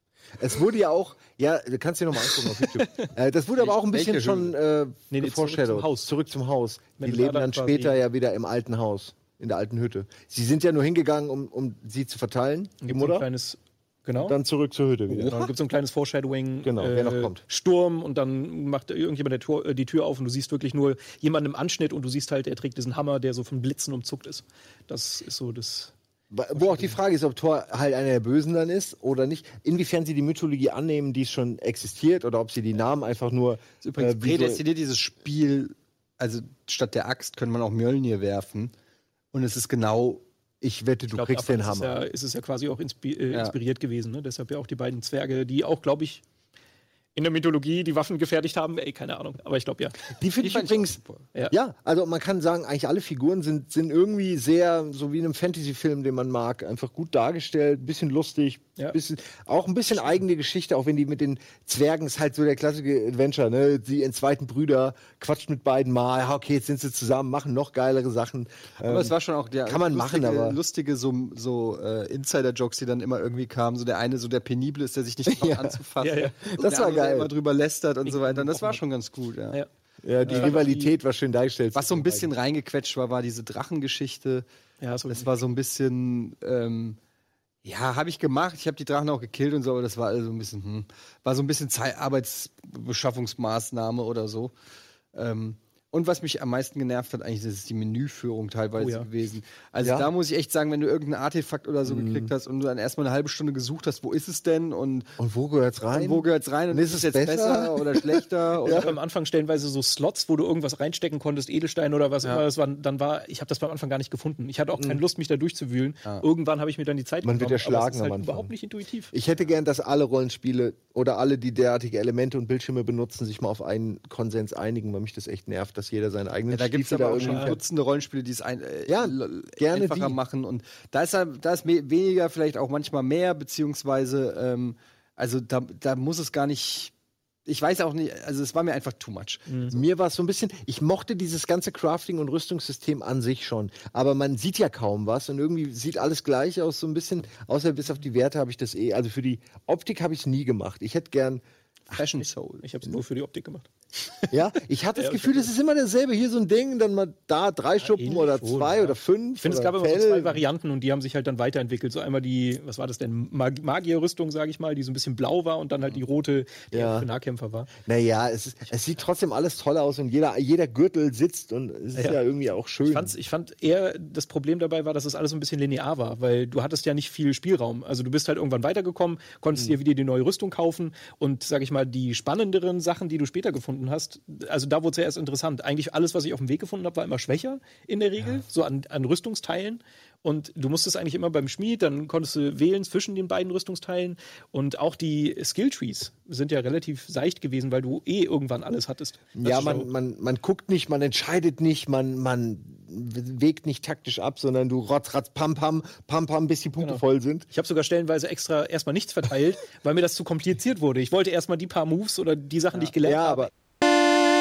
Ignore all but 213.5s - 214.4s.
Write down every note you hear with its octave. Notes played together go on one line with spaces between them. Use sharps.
D4 F4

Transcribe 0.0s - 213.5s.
Es wurde ja auch, ja, du kannst dir noch mal angucken auf YouTube. äh, das wurde aber auch ein bisschen Welche schon äh, Nee, nee, zurück zum Haus. Zurück zum Haus. Die leben dann später ja wieder im alten Haus, in der alten Hütte. Sie sind ja nur hingegangen, um, um sie zu verteilen, Gibt's so ein Mutter. kleines, genau. Dann zurück zur Hütte wieder. Genau, dann gibt so ein kleines Foreshadowing. äh, Genau, wer noch kommt. Sturm und dann macht irgendjemand Tor, äh, die Tür auf und du siehst wirklich nur jemanden im Anschnitt und du siehst halt, er trägt diesen Hammer, der so von Blitzen umzuckt ist. Das ist so das. Wo auch die Frage ist, ob Thor halt einer der Bösen dann ist oder nicht. Inwiefern sie die Mythologie annehmen, die schon existiert, oder ob sie die Namen einfach nur Ist übrigens äh, prädestiniert dieses Spiel, also statt der Axt könnte man auch Mjölnir werfen. Und es ist genau, Ich wette, du Ich glaub, kriegst den ist es Hammer. Ja, ist es ja quasi auch inspi äh, Ja. inspiriert gewesen. Ne? Deshalb ja auch die beiden Zwerge, die auch, glaube ich, in der Mythologie die Waffen gefertigt haben. Ey, keine Ahnung. Aber ich glaube ja. Die finde ich übrigens. Ja. Ja. also man kann sagen, eigentlich alle Figuren sind, sind irgendwie sehr, so wie in einem Fantasy-Film, den man mag, einfach gut dargestellt, bisschen lustig, Ja. bisschen, auch ein bisschen eigene Geschichte, auch wenn die mit den Zwergen ist halt so der klassische Adventure, ne? Die entzweiten Brüder quatscht mit beiden mal, okay, jetzt sind sie zusammen, machen noch geilere Sachen. aber Ähm, es war schon auch der kann man machen, lustige, aber- lustige so, so äh, Insider-Jokes, die dann immer irgendwie kamen. So der eine, so der penible ist, der sich nicht traut Ja. anzufassen. Ja, ja. Und Das war andere, der immer drüber lästert und so weiter. Und das war schon ganz gut, ja. ja. ja, die Rivalität war schön dargestellt. Was so ein bisschen reingequetscht war, war diese Drachengeschichte. Ja, so- das war so ein bisschen, ähm, ja, habe ich gemacht. Ich habe die Drachen auch gekillt und so, aber das war also ein bisschen, hm, war so ein bisschen Zeit Arbeitsbeschaffungsmaßnahme oder so. Ähm, und was mich am meisten genervt hat, eigentlich, das ist die Menüführung teilweise Oh ja. gewesen. Also Ja. da muss ich echt sagen, wenn du irgendein Artefakt oder so gekriegt hast und du dann erstmal eine halbe Stunde gesucht hast, wo ist es denn und, Und wo gehört's rein? und wo gehört's rein und Und ist es jetzt besser, oder schlechter? Ich Oder habe am Anfang stellenweise so Slots, wo du irgendwas reinstecken konntest, Edelstein oder was immer. Das war, dann war, ich habe das beim Anfang gar nicht gefunden. Ich hatte auch keine Lust, mich da durchzuwühlen. Irgendwann habe ich mir dann die Zeit Man wird genommen, aber erschlagen es ist am halt Anfang. überhaupt nicht intuitiv. Ich hätte gern, dass alle Rollenspiele oder alle, die derartige Elemente und Bildschirme benutzen, sich mal auf einen Konsens einigen, weil mich das echt nervt, dass jeder seinen eigenen da gibt es aber auch schon Dutzende Rollenspiele, die es ein, äh, Ja, gerne einfacher die. machen. Und da ist, da ist weniger, vielleicht auch manchmal mehr, beziehungsweise, ähm, also da, da muss es gar nicht. Ich weiß auch nicht, also es war mir einfach too much. Mir war es so ein bisschen, ich mochte dieses ganze Crafting- und Rüstungssystem an sich schon, aber man sieht ja kaum was und irgendwie sieht alles gleich aus, so ein bisschen, außer bis auf die Werte habe ich das eh, also für die Optik habe ich es nie gemacht. Ich hätte gern, Fashion Soul. Ich habe es nur für die Optik gemacht. Ja, ich hatte das Gefühl, das ist immer dasselbe. Hier so ein Ding, dann mal da drei Schuppen oder schon, zwei ja. oder fünf. Ich finde, es gab immer so Fell. zwei Varianten und die haben sich halt dann weiterentwickelt. So einmal die, was war das denn, Mag Magierrüstung, sage ich mal, die so ein bisschen blau war und dann halt die rote, die Ja. für Nahkämpfer war. Naja, es, ist, es sieht trotzdem alles toll aus und jeder, jeder Gürtel sitzt und es ist ja, Ja. irgendwie auch schön. Ich, fand's, ich fand eher, das Problem dabei war, dass es alles so ein bisschen linear war, weil du hattest ja nicht viel Spielraum. Also du bist halt irgendwann weitergekommen, konntest dir wieder die neue Rüstung kaufen und, sag ich mal, die spannenderen Sachen, die du später gefunden hast, also da wurde es ja erst interessant. Eigentlich alles, was ich auf dem Weg gefunden habe, war immer schwächer in der Regel, so an, an Rüstungsteilen. Und du musstest eigentlich immer beim Schmied, dann konntest du wählen zwischen den beiden Rüstungsteilen. Und auch die Skilltrees sind ja relativ seicht gewesen, weil du eh irgendwann alles hattest. ja, Also man, man, man guckt nicht, man entscheidet nicht, man, man wägt nicht taktisch ab, sondern du rotz, ratz, pam, pam, pam, pam, bis die Punkte Genau. voll sind. Ich habe sogar stellenweise extra erstmal nichts verteilt, weil mir das zu kompliziert wurde. Ich wollte erstmal die paar Moves oder die Sachen, die ich gelernt Ja, habe, aber